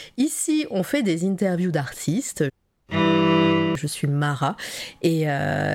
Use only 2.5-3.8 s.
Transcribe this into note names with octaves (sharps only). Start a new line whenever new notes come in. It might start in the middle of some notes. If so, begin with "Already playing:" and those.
G2 E3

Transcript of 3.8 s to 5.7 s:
Je suis Mara et,